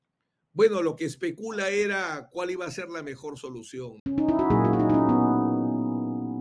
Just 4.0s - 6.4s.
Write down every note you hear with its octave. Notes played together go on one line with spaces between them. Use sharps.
C#4
D#4
E4
F#4
A#2 F#3 A#3 G#4
F#4
E4
D#4
D#4
C#4
B3